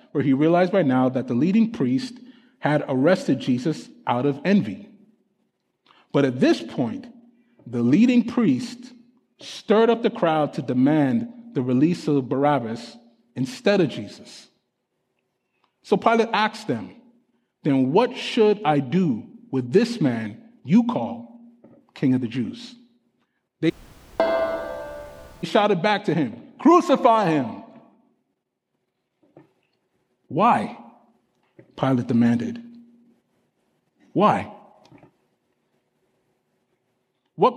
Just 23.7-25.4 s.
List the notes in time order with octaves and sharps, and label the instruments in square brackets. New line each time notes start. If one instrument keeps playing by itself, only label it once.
[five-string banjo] D4 G#4 C5 E5 A5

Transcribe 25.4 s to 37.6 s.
shouted back to him, Crucify him! Why? Pilate demanded. Why? What